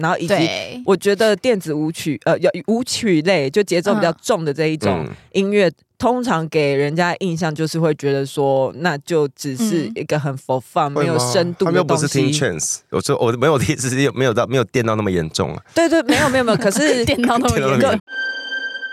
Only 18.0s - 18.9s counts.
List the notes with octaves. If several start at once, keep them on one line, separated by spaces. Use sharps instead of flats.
G6